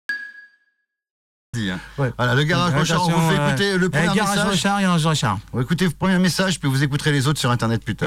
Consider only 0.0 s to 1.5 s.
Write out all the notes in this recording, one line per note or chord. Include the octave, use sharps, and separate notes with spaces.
G#6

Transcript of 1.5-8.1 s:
dit. hein. Voilà, le garage Rochard, on vous fait écouter le premier euh, garage message. Rochard, il y a un Rochard. On va écouter le premier message, puis vous écouterez les autres sur Internet plus tard.